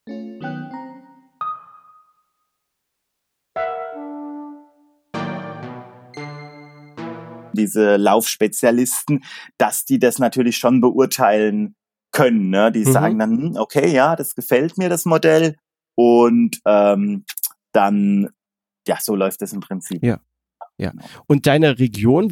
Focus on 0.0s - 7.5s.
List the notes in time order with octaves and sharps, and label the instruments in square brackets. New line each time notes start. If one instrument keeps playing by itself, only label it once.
[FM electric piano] A3 C#4 F4
D#3 F#3 B3 C#4 G5 F#6
C4 A#5
[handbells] D#6
[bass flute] A#4 [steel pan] E5 F#5
[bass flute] D4
[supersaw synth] A2 D#3 F#3 A#3 D5 G5
B2
D3 C7
A#2 E3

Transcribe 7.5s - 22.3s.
diese Laufspezialisten, dass die das natürlich schon beurteilen können. Ne? Die mhm. sagen dann, hm, okay, ja, das gefällt mir, das Modell. Und ähm, dann, ja, so läuft das im Prinzip. Ja. Ja. Und deine Region,